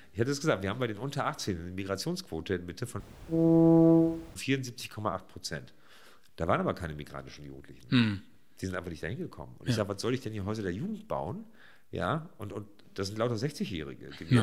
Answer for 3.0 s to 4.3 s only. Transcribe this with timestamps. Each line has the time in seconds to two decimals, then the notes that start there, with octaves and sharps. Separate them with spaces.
3.31 E3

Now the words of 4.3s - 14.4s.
74,8 Prozent. Da waren aber keine migrantischen Jugendlichen. Hm. Die sind einfach nicht dahin gekommen. Und ja. ich sage, was soll ich denn hier Häuser der Jugend bauen? Ja, und, und das sind lauter 60-Jährige, die mir ja.